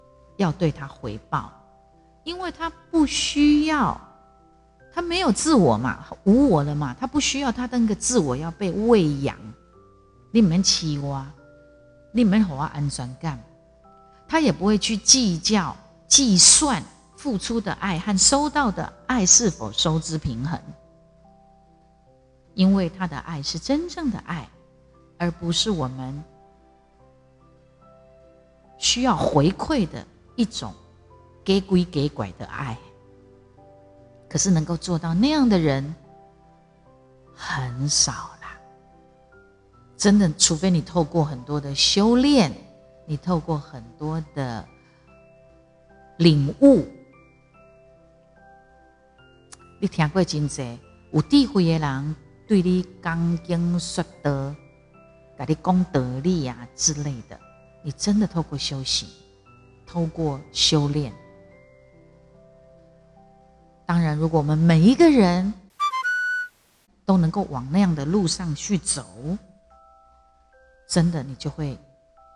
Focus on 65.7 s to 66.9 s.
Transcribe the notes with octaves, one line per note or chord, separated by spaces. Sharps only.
D6
C6
F#6